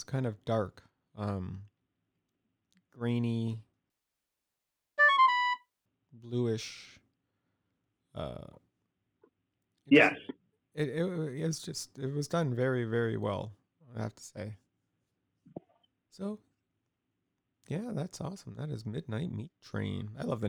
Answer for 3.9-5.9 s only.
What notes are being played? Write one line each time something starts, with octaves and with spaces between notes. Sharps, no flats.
D5
C#6
C6
B5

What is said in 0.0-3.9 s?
kind of dark, um, grainy,